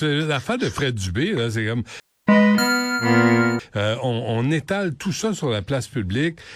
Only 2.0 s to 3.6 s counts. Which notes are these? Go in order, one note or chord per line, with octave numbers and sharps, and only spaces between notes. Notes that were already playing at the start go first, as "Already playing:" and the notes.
G#3 B4 D#5
B3 F6
A#2 B3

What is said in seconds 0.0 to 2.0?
L'affaire de Fred Dubé là, c'est comme